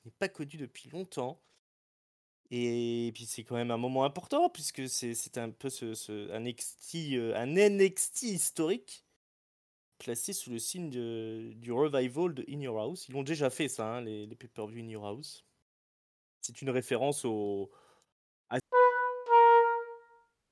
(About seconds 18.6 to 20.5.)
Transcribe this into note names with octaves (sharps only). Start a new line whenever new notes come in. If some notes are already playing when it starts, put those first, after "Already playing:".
B4
A#4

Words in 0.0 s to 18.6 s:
n'ai pas connue depuis longtemps. Et puis c'est quand même un moment important puisque c'est un peu ce, un, NXT, euh, un historique placé sous le signe du revival de In Your House. Ils l'ont déjà fait ça, hein, les, pay-per-view In Your House. C'est une référence au, à